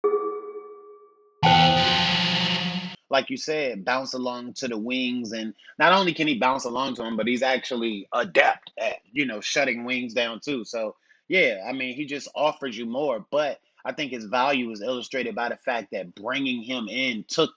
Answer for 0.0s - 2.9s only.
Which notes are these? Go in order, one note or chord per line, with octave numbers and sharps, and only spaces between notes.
G#4
E2 C5 G5 A5
F3 F#3